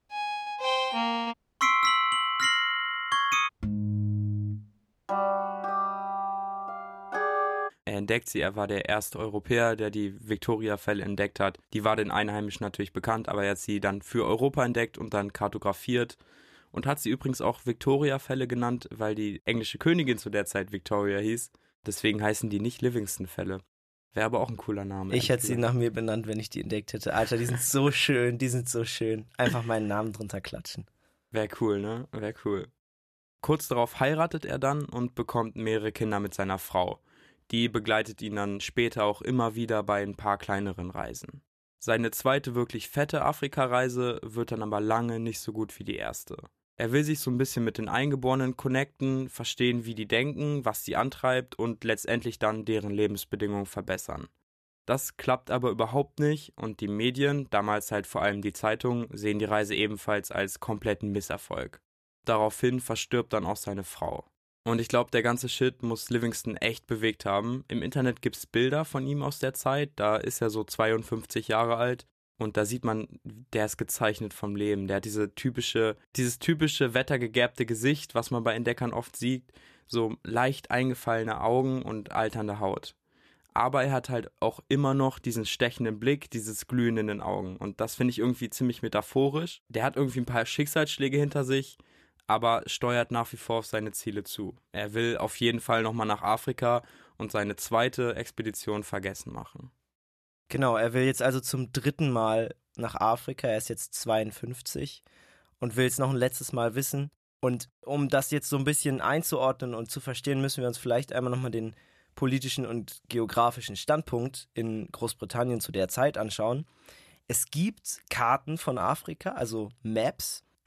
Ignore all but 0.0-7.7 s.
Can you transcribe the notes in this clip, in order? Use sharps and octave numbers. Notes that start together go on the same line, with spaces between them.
G#5
C5 G5
A#3
C6 C#6 E6 B6 C7 D7
E6 B6 F#7
F#7
F6 A#6 C7 F#7
C#6 G#6 G7
D#6 C#7 D#7
G#2
G3 F#4
G4 D#5
F5
G4 G#4 D5 F#5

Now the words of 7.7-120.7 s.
Er entdeckt sie, er war der erste Europäer, der die Victoria-Fälle entdeckt hat. Die war den Einheimischen natürlich bekannt, aber er hat sie dann für Europa entdeckt und dann kartografiert und hat sie übrigens auch Victoria-Fälle genannt, weil die englische Königin zu der Zeit Victoria hieß. Deswegen heißen die nicht Livingston-Fälle. Wäre aber auch ein cooler Name. Ich hätte sie nach mir benannt, wenn ich die entdeckt hätte. Alter, die sind so schön, die sind so schön. Einfach meinen Namen drunter klatschen. Wäre cool, ne? Wäre cool. Kurz darauf heiratet er dann und bekommt mehrere Kinder mit seiner Frau. Die begleitet ihn dann später auch immer wieder bei ein paar kleineren Reisen. Seine zweite wirklich fette Afrika-Reise wird dann aber lange nicht so gut wie die erste. Er will sich so ein bisschen mit den Eingeborenen connecten, verstehen, wie die denken, was sie antreibt und letztendlich dann deren Lebensbedingungen verbessern. Das klappt aber überhaupt nicht und die Medien, damals halt vor allem die Zeitung, sehen die Reise ebenfalls als kompletten Misserfolg. Daraufhin verstirbt dann auch seine Frau. Und ich glaube, der ganze Shit muss Livingston echt bewegt haben. Im Internet gibt's Bilder von ihm aus der Zeit, da ist er so 52 Jahre alt und da sieht man, der ist gezeichnet vom Leben. Der hat diese typische, dieses typische wettergegerbte Gesicht, was man bei Entdeckern oft sieht. So leicht eingefallene Augen und alternde Haut. Aber er hat halt auch immer noch diesen stechenden Blick, dieses Glühen in den Augen. Und das finde ich irgendwie ziemlich metaphorisch. Der hat irgendwie ein paar Schicksalsschläge hinter sich, aber steuert nach wie vor auf seine Ziele zu. Er will auf jeden Fall nochmal nach Afrika und seine zweite Expedition vergessen machen. Genau, er will jetzt also zum dritten Mal nach Afrika. Er ist jetzt 52 und will es noch ein letztes Mal wissen. Und um das jetzt so ein bisschen einzuordnen und zu verstehen, müssen wir uns vielleicht einmal nochmal den politischen und geografischen Standpunkt in Großbritannien zu der Zeit anschauen. Es gibt Karten von Afrika, also Maps,